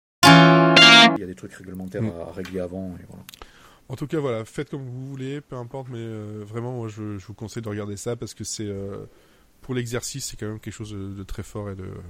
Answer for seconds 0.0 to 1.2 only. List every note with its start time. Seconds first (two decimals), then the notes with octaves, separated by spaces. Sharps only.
0.23 E3 C#4 F4
0.77 A#3 F5